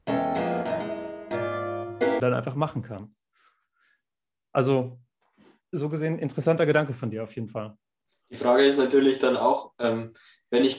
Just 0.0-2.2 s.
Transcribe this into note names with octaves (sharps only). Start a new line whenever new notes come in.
E2 G#3 C#4 A4 G5
F2 F3 G#3 A#3 B3
F#2 E3 D#4
G#3
G#2 F4 D5
C#4 E4 G4 A#4 B4 F5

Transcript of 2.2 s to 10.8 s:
dann einfach machen kann. Also so gesehen interessanter Gedanke von dir auf jeden Fall. Die Frage ist natürlich dann auch, ähm, wenn ich